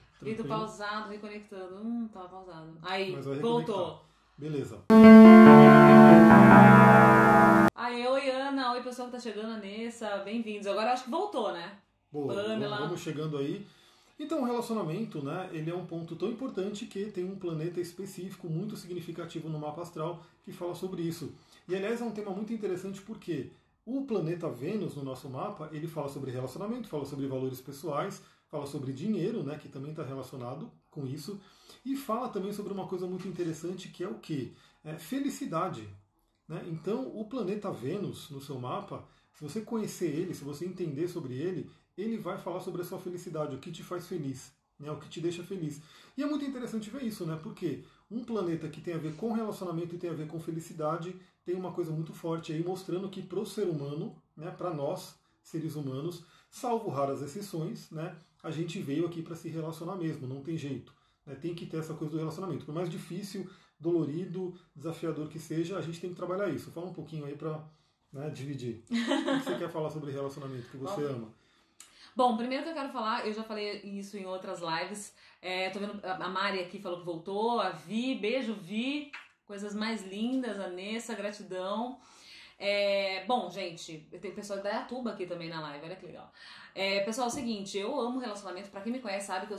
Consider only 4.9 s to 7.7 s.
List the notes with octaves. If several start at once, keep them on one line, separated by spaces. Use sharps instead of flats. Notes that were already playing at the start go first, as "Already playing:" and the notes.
Already playing: A3
A3
F4
D3
F4
A3
E3
C2
C2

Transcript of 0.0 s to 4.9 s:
tranquilo. pausado, reconectando. Hum, tava pausado. Aí, voltou. Beleza.